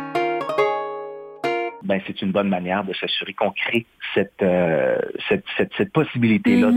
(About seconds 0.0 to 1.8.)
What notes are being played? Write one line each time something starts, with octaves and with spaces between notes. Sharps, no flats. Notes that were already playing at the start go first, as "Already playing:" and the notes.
Already playing: D#3 C#4
F4 A#4
C#5
D#5
G#4 C#5
F4 A#4